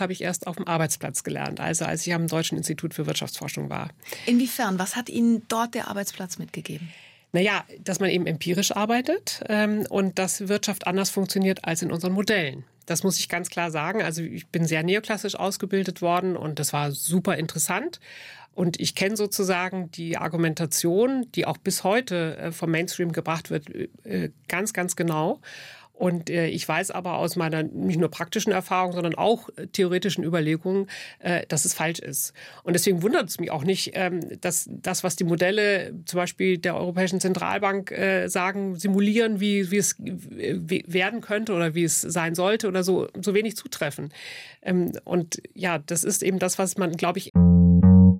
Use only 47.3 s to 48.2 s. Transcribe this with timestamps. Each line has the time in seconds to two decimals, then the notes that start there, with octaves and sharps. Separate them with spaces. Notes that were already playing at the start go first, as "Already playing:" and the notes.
47.35 F2
47.83 F#2